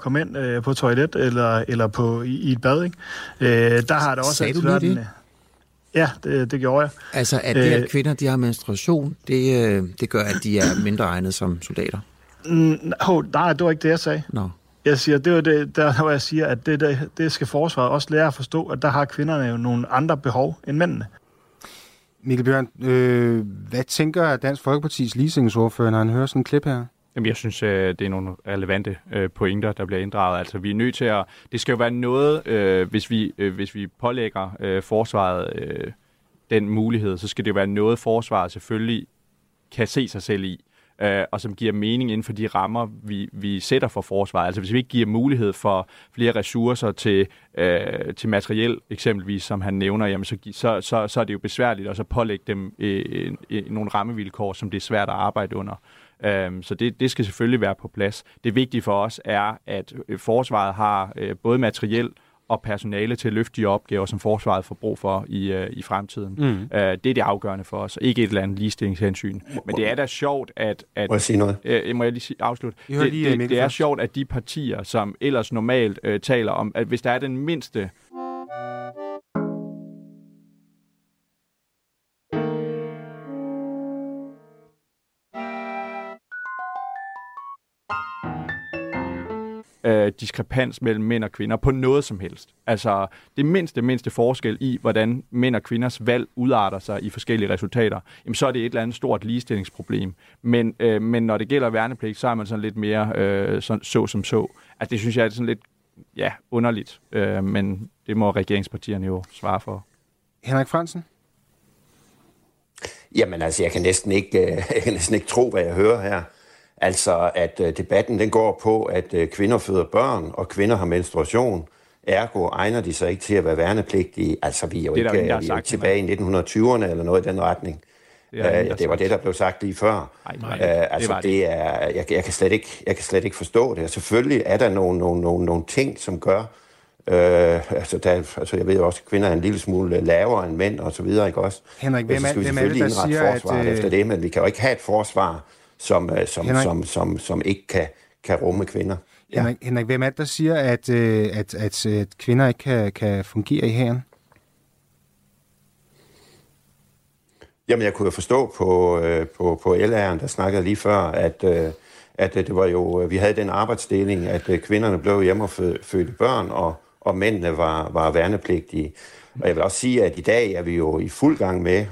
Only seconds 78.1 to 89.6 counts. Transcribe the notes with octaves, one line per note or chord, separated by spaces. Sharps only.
C4 F4
B2 D5 F#5
D4 G4 D5
E3 G#3 C#4
D#3 A3 A#3 A#4
C#4
G3 A#3 E5 G5
F#6
C6
F#5
G5
A6
B5
C#6
A#5 C6 D#6 F6 E7
E2 A2 D#3
A6
E3 C#5 E7
C2 F2 C5 A#5 C7
A3 A4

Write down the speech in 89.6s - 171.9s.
øh, diskrepans mellem mænd og kvinder på noget som helst. Altså det mindste, mindste forskel i, hvordan mænd og kvinders valg udarter sig i forskellige resultater, jamen så er det et eller andet stort ligestillingsproblem. Men, øh, men når det gælder værnepligt, så er man sådan lidt mere øh, så, så som så. Altså det synes jeg er sådan lidt ja, underligt, øh, men det må regeringspartierne jo svare for. Henrik Fransen? Jamen altså, jeg kan næsten ikke, øh, jeg kan næsten ikke tro, hvad jeg hører her. Altså, at øh, debatten den går på, at øh, kvinder føder børn, og kvinder har menstruation. Ergo egner de sig ikke til at være værnepligtige. Altså, vi er jo det er ikke, der, vi er ikke tilbage i 1920'erne eller noget i den retning. Det, er, uh, det var det, der blev sagt lige før. Nej, uh, altså, det, det er, jeg, jeg, kan slet ikke, jeg kan slet ikke forstå det. Og selvfølgelig er der nogle, nogle, nogle, nogle ting, som gør, Uh, altså, der, altså, jeg ved også, at kvinder er en lille smule lavere end mænd og så videre, ikke også? Henrik, hvem er, så skal vi hvem er det, der siger, at... efter det, men vi kan jo ikke have et forsvar, som, øh, som, Henrik? som, som, som ikke kan, kan rumme kvinder. Ja. Henrik, Henrik, hvem er det, der siger, at, øh, at, at, at kvinder ikke kan, kan fungere i hæren? Jamen, jeg kunne jo forstå på, øh, på, på LR'en, der snakkede lige før, at, øh, at det var jo, vi havde den arbejdsdeling, at øh, kvinderne blev hjemme og fødte børn, og, og mændene var, var værnepligtige. Og jeg vil også sige, at i dag er vi jo i fuld gang med,